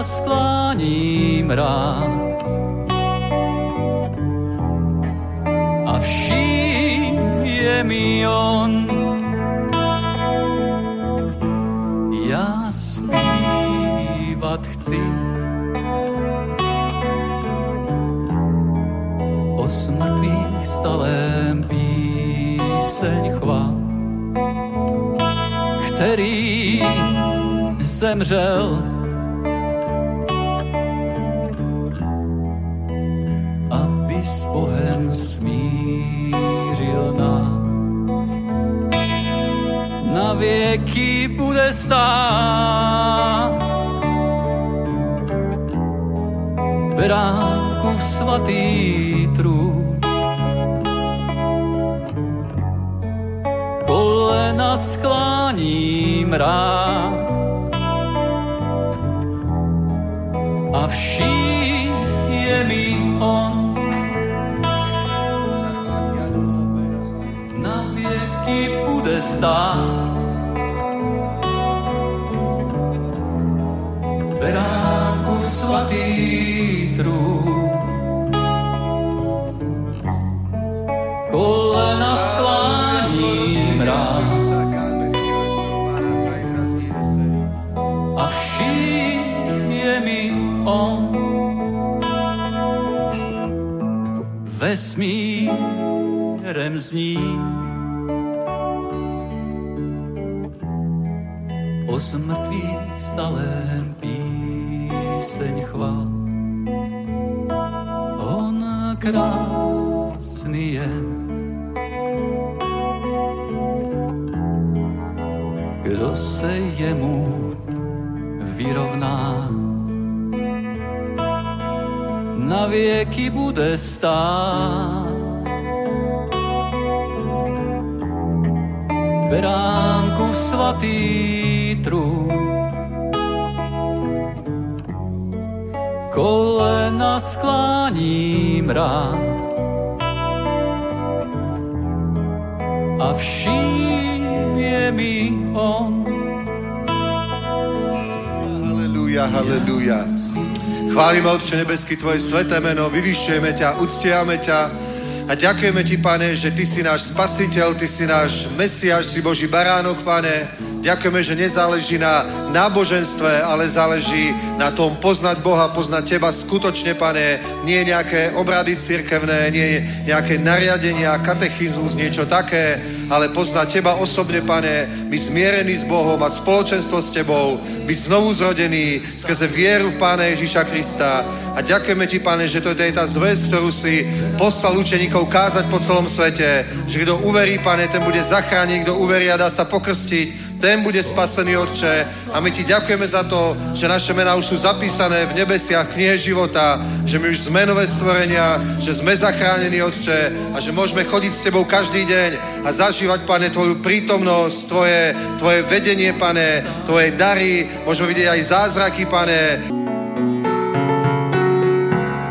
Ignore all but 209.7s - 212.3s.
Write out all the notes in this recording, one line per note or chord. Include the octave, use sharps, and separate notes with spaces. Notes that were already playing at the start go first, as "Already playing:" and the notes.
Already playing: B2 C#4
A3
B2
F#3 A4
C#3
A4
C#3
F#3 F#4
F#3
C#2